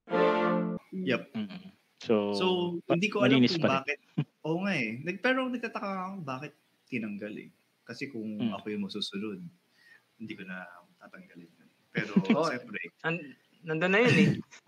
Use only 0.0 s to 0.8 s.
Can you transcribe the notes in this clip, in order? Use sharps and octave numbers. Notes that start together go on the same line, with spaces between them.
F3 A3 D4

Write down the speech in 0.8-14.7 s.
Yep. Mm. So, So, hindi ko alam kung pa bakit. Oo nga eh. Nag, pero nagtataka ako bakit tinanggal eh. Kasi kung Mm. ako yung masusunod, hindi ko na tatanggalin. yun. Pero Oo. siyempre, An- nandun na yun eh.